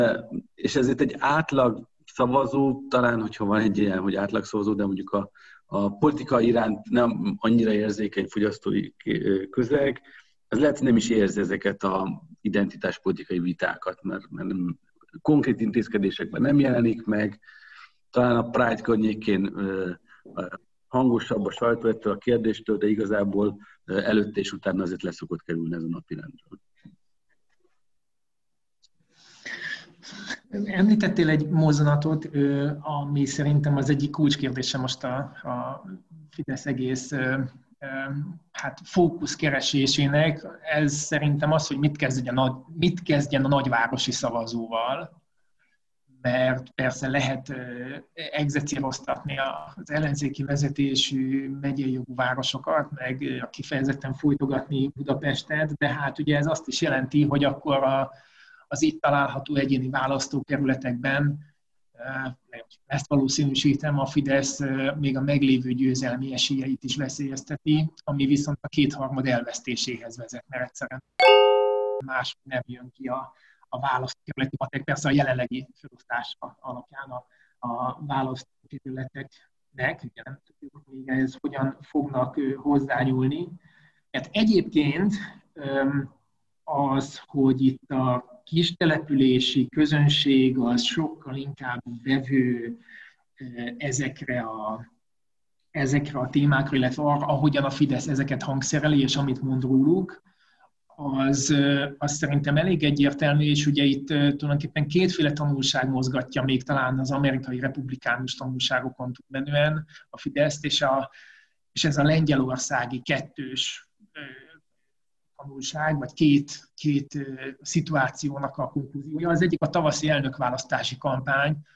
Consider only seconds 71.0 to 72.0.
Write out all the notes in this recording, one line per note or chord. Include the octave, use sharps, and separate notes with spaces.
G#4 C5 F#5 A5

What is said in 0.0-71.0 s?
és ezért egy átlag szavazó, talán, hogyha van egy ilyen, hogy átlag szavazó, de mondjuk a, a politika iránt nem annyira érzékeny fogyasztói közeg, az lehet, hogy nem is érzi ezeket a identitáspolitikai vitákat, mert, mert nem, konkrét intézkedésekben nem jelenik meg. Talán a Pride környékén hangosabb a sajtó a kérdéstől, de igazából előtte és utána azért leszokott kerülni ez a napi rendről. Említettél egy mozzanatot, ami szerintem az egyik kulcskérdése most a, a Fidesz egész hát fókusz keresésének, ez szerintem az, hogy mit kezdjen a, mit kezdjen a nagyvárosi szavazóval, mert persze lehet egzecíroztatni az ellenzéki vezetésű megyei jogú városokat, meg kifejezetten folytogatni Budapestet, de hát ugye ez azt is jelenti, hogy akkor a, az itt található egyéni választókerületekben ezt valószínűsítem, a Fidesz még a meglévő győzelmi esélyeit is veszélyezteti, ami viszont a kétharmad elvesztéséhez vezet, mert egyszerűen